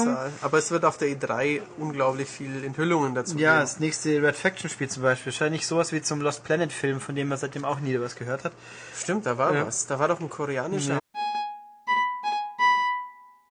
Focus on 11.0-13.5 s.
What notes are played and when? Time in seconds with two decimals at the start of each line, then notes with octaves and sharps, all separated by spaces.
11.16 G#5
11.88 B5
12.24 G#5
12.59 B5